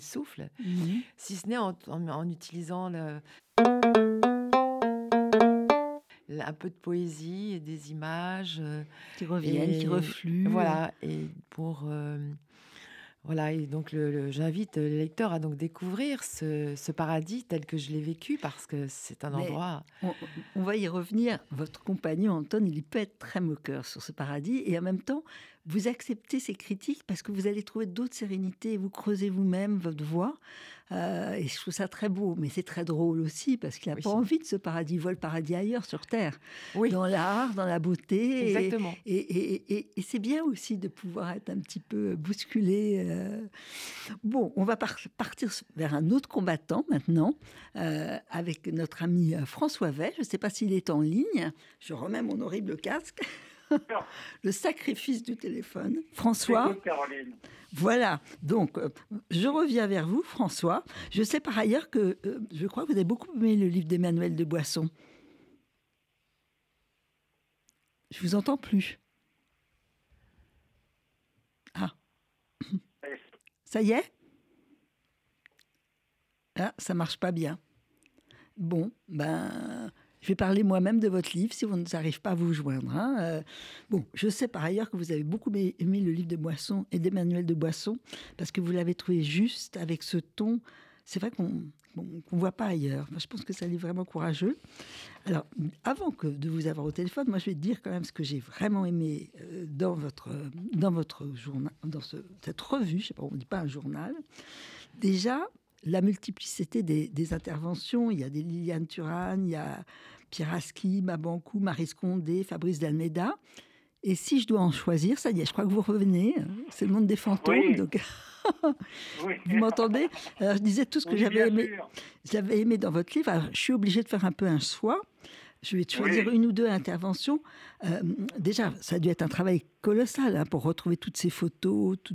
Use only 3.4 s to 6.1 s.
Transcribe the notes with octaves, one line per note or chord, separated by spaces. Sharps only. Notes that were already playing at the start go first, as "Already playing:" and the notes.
A#3
B3
A#3
A3
B3
C4
A#3
A#3
A3
A#3
D4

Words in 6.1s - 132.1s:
le- un peu de poésie et des images. euh, Qui reviennent, Et- qui refluent. Voilà, et pour. euh, voilà, et donc le- le- j'invite les lecteurs à donc découvrir ce, ce paradis tel que je l'ai vécu parce que c'est un Mais- endroit. On, on va y revenir. Votre compagnon, Anton, il peut être très moqueur sur ce paradis. Et en même temps, vous acceptez ces critiques parce que vous allez trouver d'autres sérénités. Vous creusez vous-même votre voix. Euh, et je trouve ça très beau. Mais c'est très drôle aussi parce qu'il n'a Oui. pas envie de ce paradis. Il voit le paradis ailleurs, sur Terre. Oui, Dans l'art, dans la beauté. Et- exactement. Et, et- et- et c'est bien aussi de pouvoir être un petit peu bousculé. euh. Bon, on va par- partir vers un autre combattant maintenant, euh, avec notre ami euh, François Vey. Je ne sais pas s'il est en ligne. Je remets mon horrible casque. Le sacrifice du téléphone. François, Caroline. voilà. Donc, euh, je reviens vers vous, François. Je sais par ailleurs que euh, je crois que vous avez beaucoup aimé le livre d'Emmanuel de Boisson. Je vous entends plus. Ah, ça y est? Ah, ça marche pas bien. Bon, ben, je vais parler moi-même de votre livre si vous n'arrivez pas à vous joindre. hein. Euh, bon, je sais par ailleurs que vous avez beaucoup aimé le livre de Boisson et d'Emmanuel de Boisson parce que vous l'avez trouvé juste avec ce ton. C'est vrai qu'on qu'on voit pas ailleurs. Je pense que un livre vraiment courageux. Alors, avant que de vous avoir au téléphone, moi, je vais dire quand même ce que j'ai vraiment aimé euh, dans votre dans votre journal, dans ce- cette revue. Je sais pas, on dit pas un journal. Déjà, la multiplicité des, des interventions. Il y a des Liliane Turane, il y a Pierre Aski, Mabankou, Marie Scondé, Fabrice Dalmeda. Et si je dois en choisir, ça y est, je crois que vous revenez. hein. C'est le monde des fantômes. Oui. Donc, Vous m'entendez? Je disais tout ce que j'avais aimé, j'avais aimé dans votre livre. je suis obligée de faire un peu un choix. Je vais choisir une ou deux interventions. Euh, déjà, ça a dû être un travail colossal hein, pour retrouver toutes ces photos, tout